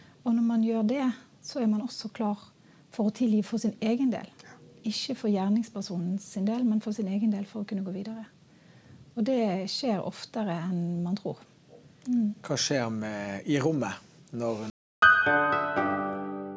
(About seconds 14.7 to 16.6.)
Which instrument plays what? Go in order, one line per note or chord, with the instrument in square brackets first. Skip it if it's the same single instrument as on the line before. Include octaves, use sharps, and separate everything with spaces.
[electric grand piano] D#6 F#6 G6
[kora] D3
E5
G2 G4